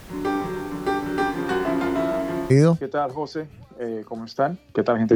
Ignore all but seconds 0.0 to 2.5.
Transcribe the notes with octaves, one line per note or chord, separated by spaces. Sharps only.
D3 F#3
G2 G4
D3 F#3
G2
D3 F#3
G2 G4
D3 F#3
F#2 G4
C#3 F3
F#2 F#4
C#3 F3 E4
F#2 F4
C#3 F3 E4
F#2
C#3 F3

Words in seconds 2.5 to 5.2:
ido? ¿Qué tal, José? Eh, ¿Cómo están? ¿Qué tal, gente